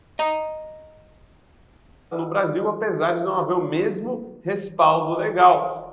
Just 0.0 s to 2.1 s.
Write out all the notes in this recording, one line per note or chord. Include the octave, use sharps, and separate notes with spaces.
D#5 A#5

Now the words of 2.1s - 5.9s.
no Brasil, apesar de não haver o mesmo respaldo legal.